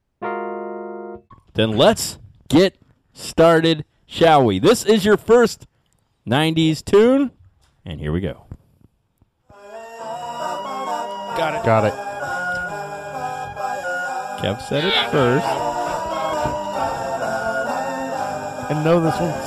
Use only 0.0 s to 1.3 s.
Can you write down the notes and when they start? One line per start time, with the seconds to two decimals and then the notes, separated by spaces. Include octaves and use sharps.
0.22 G#3 F4 F#4 A#4 D#5 F5